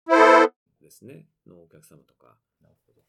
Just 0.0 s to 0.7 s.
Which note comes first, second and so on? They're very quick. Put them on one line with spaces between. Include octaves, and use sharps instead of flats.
E4 C5 A4 B3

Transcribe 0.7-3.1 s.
ですね、のお客様とか、なるほど。